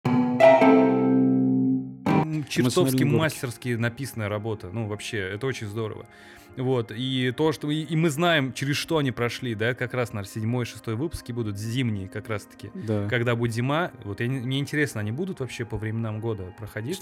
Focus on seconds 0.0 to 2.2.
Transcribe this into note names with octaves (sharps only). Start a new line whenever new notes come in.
B2
E5 F5 G5 A#5
C2 C4 A4
G2 D#3 G3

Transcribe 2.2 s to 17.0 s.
чертовски Эмоциональные горки. мастерски написанная работа. Ну, вообще, это очень здорово. Вот, и то, что... И, и мы знаем, через что они прошли, да, как раз, наверное, седьмой, шестой выпуски будут зимние как раз-таки. Да. Когда будет зима, вот я не- мне интересно, они будут вообще по временам года проходить?